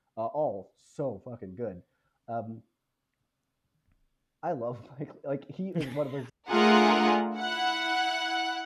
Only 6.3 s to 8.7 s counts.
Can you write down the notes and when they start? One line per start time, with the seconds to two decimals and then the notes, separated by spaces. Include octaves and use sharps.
6.50 A3 D4 F4 G#4 A#4 F#5
7.34 E4 F#5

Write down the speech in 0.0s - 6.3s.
Uh, all so fucking good. Um, I love Mike. Like he is one of those.